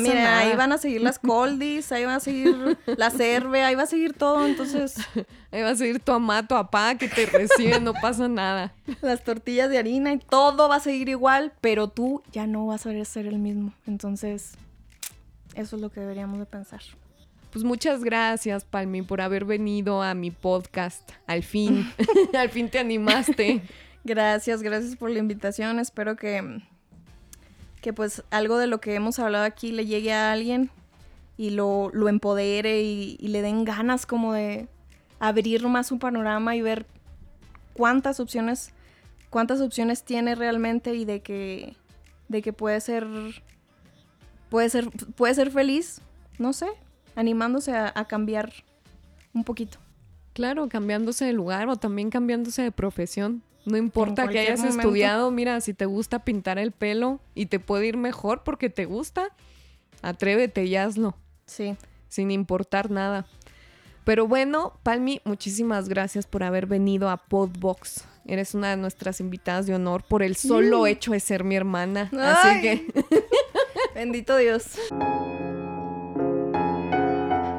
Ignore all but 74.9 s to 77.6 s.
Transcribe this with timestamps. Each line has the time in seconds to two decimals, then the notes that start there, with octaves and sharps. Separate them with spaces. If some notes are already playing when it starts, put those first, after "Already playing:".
Already playing: F2 C#3 F3 G#5
75.00 F2 G#5
75.39 C#3 F3
75.78 F2
76.15 C#3 F3
76.54 F2 G#5
76.92 C#3 F3 F#5
77.31 F2 F#5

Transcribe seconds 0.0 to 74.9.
mira, nada. ahí van a seguir las coldies, ahí va a seguir la cerve, ahí va a seguir todo, entonces Ahí va a seguir tu mamá, tu papá que te recibe, no pasa nada. las tortillas de harina y todo va a seguir igual, pero tú ya no vas a ser el mismo. Entonces, eso es lo que deberíamos de pensar. Pues muchas gracias, Palmi, por haber venido a mi podcast. Al fin. Al fin te animaste. Gracias, gracias por la invitación. Espero que, que pues algo de lo que hemos hablado aquí le llegue a alguien y lo, lo empodere y, y le den ganas como de abrir más su panorama y ver cuántas opciones, cuántas opciones tiene realmente y de que, de que puede ser, puede ser, puede ser feliz, no sé, animándose a, a cambiar un poquito. Claro, cambiándose de lugar o también cambiándose de profesión. No importa que hayas momento. estudiado, mira, si te gusta pintar el pelo y te puede ir mejor porque te gusta, atrévete y hazlo, Sí. sin importar nada. Pero bueno, Palmi, muchísimas gracias por haber venido a Podbox. Eres una de nuestras invitadas de honor por el solo hecho de ser mi hermana. Así que Bendito Dios.